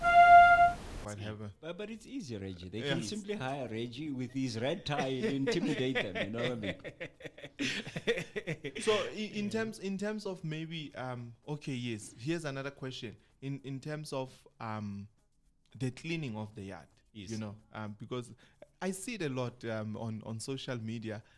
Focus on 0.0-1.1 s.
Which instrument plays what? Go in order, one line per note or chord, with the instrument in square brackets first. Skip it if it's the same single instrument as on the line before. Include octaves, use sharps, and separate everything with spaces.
[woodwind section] F5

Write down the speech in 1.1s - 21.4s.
whatever? But, but it's easy, Reggie. They Yeah. can simply hire Reggie with his red tie and intimidate them. You know what I mean? so in, in terms in terms of maybe um okay yes here's another question in in terms of um the cleaning of the yard Yes. you know um because I see it a lot um, on on social media,